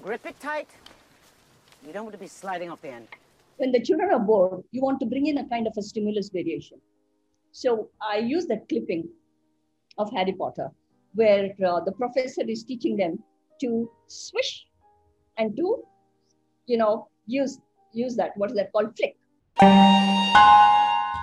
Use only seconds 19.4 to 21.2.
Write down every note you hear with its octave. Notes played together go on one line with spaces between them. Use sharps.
G3 G5 A#5
G#5 C6 F#6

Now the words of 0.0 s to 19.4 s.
grip it tight. You don't want to be sliding off the end. When the children are bored, you want to bring in a kind of a stimulus variation. So I use that clipping of Harry Potter, where uh, the professor is teaching them to swish and to, you know, use use that. What is that called? Flick.